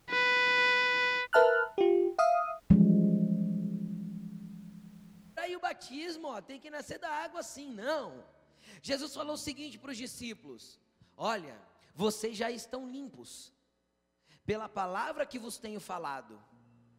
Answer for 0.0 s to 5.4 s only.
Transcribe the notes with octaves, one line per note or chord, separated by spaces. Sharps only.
B4
A#4 B4 E5 A5 F6 F#6
F4 G4
E5 F5 D#6
E3 F3 G3 G#3 C#4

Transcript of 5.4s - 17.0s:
aí o batismo, ó, tem que nascer da água sim. Não. Jesus falou o seguinte para os discípulos: olha, vocês já estão limpos, pela palavra que vos tenho falado.